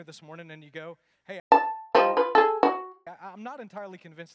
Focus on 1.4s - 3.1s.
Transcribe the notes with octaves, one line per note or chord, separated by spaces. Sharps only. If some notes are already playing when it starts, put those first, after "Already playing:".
A5
F3 G3 D#4
F4 B4
G#4 A4
F#4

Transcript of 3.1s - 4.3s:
I, am not entirely convinced